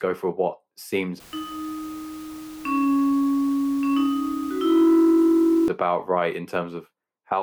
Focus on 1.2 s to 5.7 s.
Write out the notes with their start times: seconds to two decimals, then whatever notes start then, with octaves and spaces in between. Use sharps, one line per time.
1.33 D#4
2.65 C#4
3.83 C#4
3.97 D#4
4.51 F#4
4.61 E4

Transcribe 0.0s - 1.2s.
go for what seems